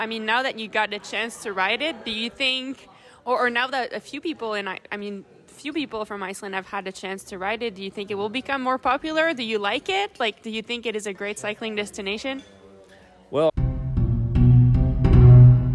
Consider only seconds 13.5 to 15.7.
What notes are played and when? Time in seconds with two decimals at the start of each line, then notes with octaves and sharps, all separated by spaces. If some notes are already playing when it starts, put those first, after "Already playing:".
13.57 C3
13.97 A#2
14.35 B2
14.74 C3
15.04 C3
15.13 B2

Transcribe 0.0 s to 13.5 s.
I mean, now that you got the chance to ride it, do you think, or, or now that a few people and I, I mean, few people from Iceland have had a chance to ride it, do you think it will become more popular? Do you like it? Like, do you think it is a great cycling destination? Well,